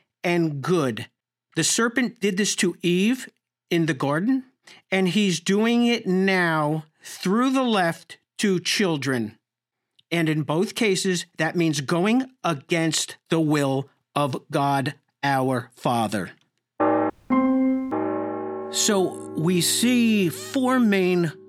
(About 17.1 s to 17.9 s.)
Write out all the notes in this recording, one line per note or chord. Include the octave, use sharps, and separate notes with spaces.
C4 C6